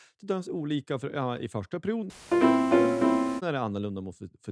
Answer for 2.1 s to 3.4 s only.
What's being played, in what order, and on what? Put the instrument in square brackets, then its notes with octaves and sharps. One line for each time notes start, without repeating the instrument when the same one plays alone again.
[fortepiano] F4
C4 E4
C#4 F4
C4 E4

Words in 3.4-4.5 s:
är det annorlunda mot för, för